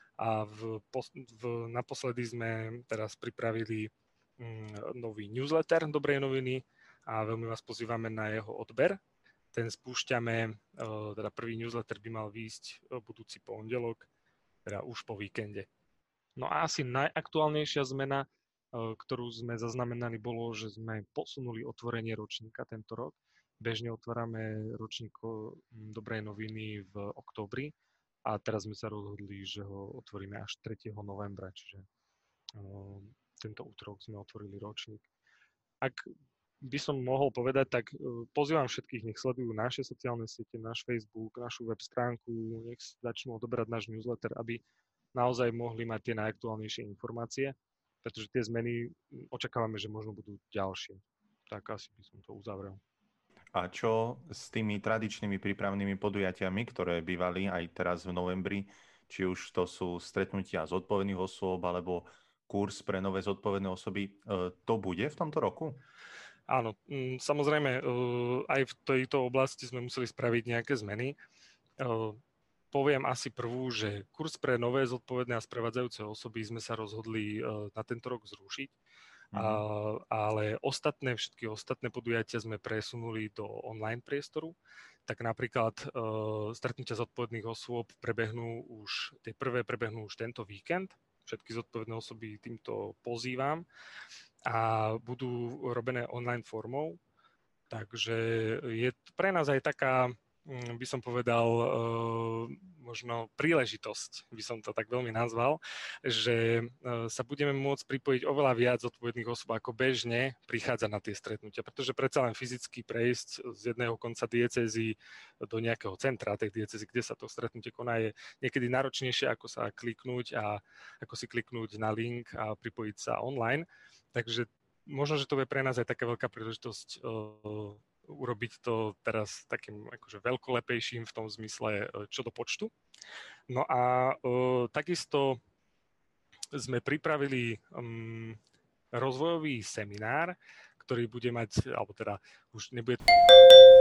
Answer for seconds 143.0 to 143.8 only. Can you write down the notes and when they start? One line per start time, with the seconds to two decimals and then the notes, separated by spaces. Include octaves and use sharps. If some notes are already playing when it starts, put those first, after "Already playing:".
143.08 F5
143.29 C5
143.50 C5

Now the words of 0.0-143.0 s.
a v, v, naposledy sme teraz pripravili mm, nový newsletter Dobrej noviny a veľmi vás pozývame na jeho odber. Ten spúšťame, e, teda prvý newsletter by mal výjsť e, budúci pondelok, teda už po víkende. No a asi najaktuálnejšia zmena, e, ktorú sme zaznamenali, bolo, že sme posunuli otvorenie ročníka tento rok. Bežne otvárame ročník Dobrej noviny v oktobri, a teraz sme sa rozhodli, že ho otvoríme až 3. novembra, čiže uh, tento útorok sme otvorili ročník. Ak by som mohol povedať, tak uh, pozývam všetkých, nech sledujú naše sociálne siete, náš Facebook, našu web stránku, nech začnú odoberať náš newsletter, aby naozaj mohli mať tie najaktuálnejšie informácie, pretože tie zmeny očakávame, že možno budú ďalšie. Tak asi by som to uzavrel. A čo s tými tradičnými prípravnými podujatiami, ktoré bývali aj teraz v novembri, či už to sú stretnutia zodpovedných osôb alebo kurz pre nové zodpovedné osoby, e, to bude v tomto roku? Áno, mm, samozrejme, e, aj v tejto oblasti sme museli spraviť nejaké zmeny. E, poviem asi prvú, že kurz pre nové zodpovedné a sprevádzajúce osoby sme sa rozhodli na tento rok zrušiť a, ale ostatné, všetky ostatné podujatia sme presunuli do online priestoru. Tak napríklad uh, stretnutia zodpovedných osôb prebehnú už, tie prvé prebehnú už tento víkend. Všetky zodpovedné osoby týmto pozývam a budú robené online formou. Takže je pre nás aj taká Mm, by som povedal, eh, možno príležitosť, by som to tak veľmi nazval, že eh, sa budeme môcť pripojiť oveľa viac odpovedných osôb, ako bežne prichádza na tie stretnutia, pretože predsa len fyzicky prejsť z jedného konca diecezy do nejakého centra tej diecezy, kde sa to stretnutie koná, je niekedy náročnejšie, ako sa kliknúť a ako si kliknúť na link a pripojiť sa online. Takže možno, že to je pre nás aj taká veľká príležitosť eh, urobiť to teraz takým akože veľkolepejším v tom zmysle e, čo do počtu. No a uh, takisto sme pripravili um, rozvojový seminár, ktorý bude mať, alebo teda už nebude